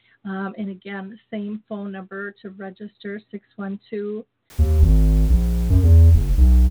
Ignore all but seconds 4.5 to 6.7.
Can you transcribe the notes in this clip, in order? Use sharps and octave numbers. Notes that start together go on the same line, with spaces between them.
D#2
G#1
A#1
F#2
E2
F#1
B1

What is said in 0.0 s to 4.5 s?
Um, and again, same phone number to register 612